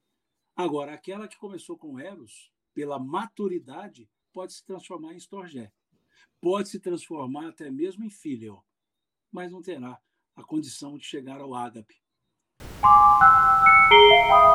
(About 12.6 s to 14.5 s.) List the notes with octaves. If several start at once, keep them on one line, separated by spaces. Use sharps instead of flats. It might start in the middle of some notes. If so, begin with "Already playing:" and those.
G#5 C6 D6
G5 E6 F#6
E6 C#7
G#4 A#5 C7 D7 G7
E5 F5
F5 G5 B5 D#6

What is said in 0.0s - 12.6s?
Agora, aquela que começou com eros, pela maturidade, pode se transformar em storgé. Pode se transformar até mesmo em filho, mas não terá a condição de chegar ao ágape,